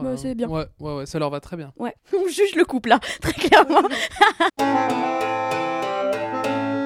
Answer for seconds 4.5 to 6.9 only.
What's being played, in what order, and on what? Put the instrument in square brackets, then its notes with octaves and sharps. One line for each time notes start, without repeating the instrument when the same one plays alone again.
[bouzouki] A2 [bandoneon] C#4
[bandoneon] C4
[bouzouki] E3 [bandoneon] B3
[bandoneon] C4
[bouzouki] A2
E3
G3
A2
[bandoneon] C4
[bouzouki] A2 [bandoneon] C#4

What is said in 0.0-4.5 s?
Bah, euh, c'est bien. Ouais, ouais, ouais, ça leur va très bien. Ouais, on juge le couple là, très clairement.